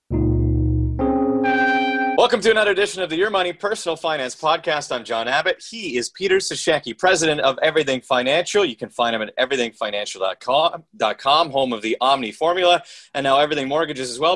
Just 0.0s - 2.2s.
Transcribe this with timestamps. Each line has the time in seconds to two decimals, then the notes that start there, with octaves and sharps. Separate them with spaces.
0.11 C#2 A#2 D#4
0.99 C4 C#4 G#4
1.45 G5